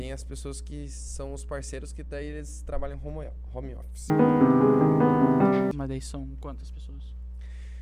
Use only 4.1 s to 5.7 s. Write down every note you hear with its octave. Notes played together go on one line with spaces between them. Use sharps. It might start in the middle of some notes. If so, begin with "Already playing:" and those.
Already playing: D#3 G#3
B3
C3
G#3
D#3
B3
C3
G3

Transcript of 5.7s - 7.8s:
Mas daí são quantas pessoas?